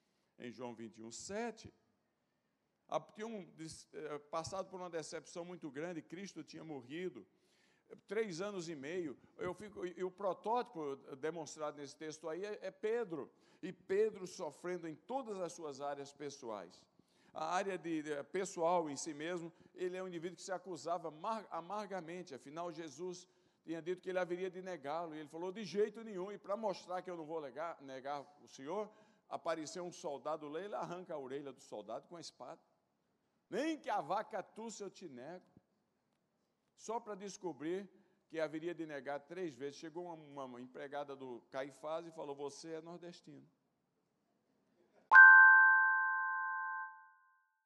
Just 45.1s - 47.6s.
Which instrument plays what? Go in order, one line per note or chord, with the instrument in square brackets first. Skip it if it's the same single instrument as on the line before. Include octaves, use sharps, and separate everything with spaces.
[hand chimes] A5 C6 F#6 G6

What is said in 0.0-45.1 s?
em João 21. Sete tinham eh, passado por uma decepção muito grande, Cristo tinha morrido, três anos e meio. Eu fico, e o protótipo demonstrado nesse texto aí é, é Pedro, e Pedro sofrendo em todas as suas áreas pessoais. A área de, de, pessoal em si mesmo, ele é um indivíduo que se acusava amargamente, afinal, Jesus tinha dito que ele haveria de negá-lo, e ele falou: de jeito nenhum, e para mostrar que eu não vou negar, negar o Senhor, apareceu um soldado lá, ele arranca a orelha do soldado com a espada. Nem que a vaca tussa eu te nego. Só para descobrir que haveria de negar três vezes. Chegou uma, uma empregada do Caifás e falou: Você é nordestino.